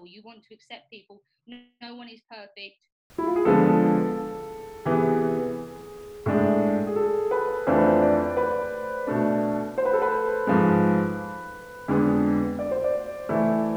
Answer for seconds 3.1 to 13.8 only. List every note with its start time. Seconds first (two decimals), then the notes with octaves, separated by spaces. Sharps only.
3.18 E4
3.27 F4
3.36 G#4
3.45 D3 F3 G#3 B3 A4
4.85 C3 E3 B3 G#4
6.26 A2 G#3 D4 A4
6.87 G#4
6.96 A4
7.31 B4
7.67 F2 E3 A3 D4 F4 C5
7.77 B4
7.87 C5
8.02 D5
8.37 B4
9.07 B2 A3 D4
9.78 C5
9.85 B4
9.93 A4
10.02 B4
10.47 G#2 F3 G#3
11.88 F2 D3 G#3 B3
12.59 D5
12.71 C5
12.84 D5
13.29 E3 A3 E4